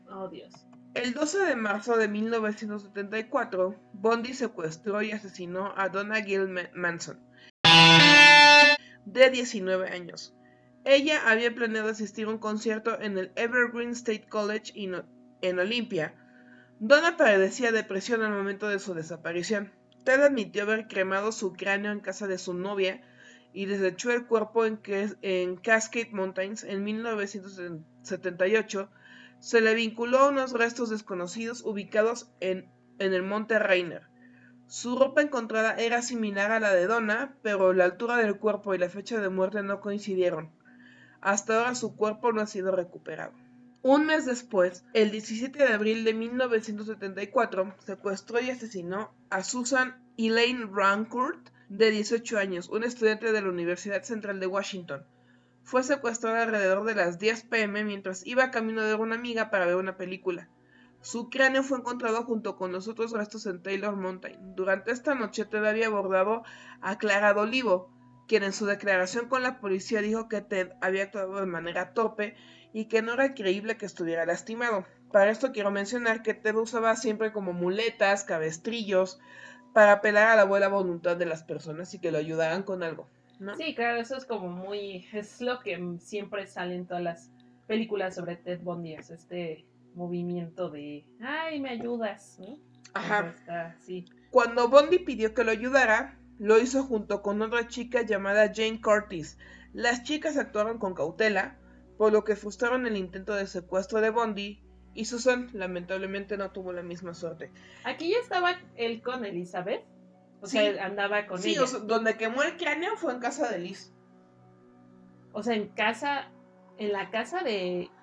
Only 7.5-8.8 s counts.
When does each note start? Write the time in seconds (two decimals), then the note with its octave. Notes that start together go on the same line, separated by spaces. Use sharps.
7.65 E3
8.00 D4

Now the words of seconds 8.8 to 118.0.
de 19 años. Ella había planeado asistir a un concierto en el Evergreen State College en Olympia. Donna padecía depresión al momento de su desaparición. Ted admitió haber cremado su cráneo en casa de su novia y desechó el cuerpo en, Cascade Mountains en 1978. Se le vinculó a unos restos desconocidos ubicados en, en el monte Rainer. Su ropa encontrada era similar a la de Donna, pero la altura del cuerpo y la fecha de muerte no coincidieron. Hasta ahora su cuerpo no ha sido recuperado. Un mes después, el 17 de abril de 1974, secuestró y asesinó a Susan Elaine Rancourt, de 18 años, una estudiante de la Universidad Central de Washington. Fue secuestrada alrededor de las 10 pm mientras iba camino de una amiga para ver una película. Su cráneo fue encontrado junto con los otros restos en Taylor Mountain. Durante esta noche Ted había abordado a Clara Olivo, quien en su declaración con la policía dijo que Ted había actuado de manera torpe y que no era creíble que estuviera lastimado. Para esto quiero mencionar que Ted usaba siempre como muletas, cabestrillos, para apelar a la buena voluntad de las personas y que lo ayudaran con algo. ¿no? Sí, claro, eso es como muy, es lo que siempre sale en todas las películas sobre Ted Bundy, es este movimiento de, ay, me ayudas, Ajá. sí. Cuando Bundy pidió que lo ayudara, lo hizo junto con otra chica llamada Jane Curtis. Las chicas actuaron con cautela, por lo que frustraron el intento de secuestro de Bondi y Susan lamentablemente no tuvo la misma suerte. Aquí ya estaba él con Elizabeth. O sea, andaba con ella. Sí, donde quemó el cráneo fue en casa de Liz. O sea, en casa, en la casa de...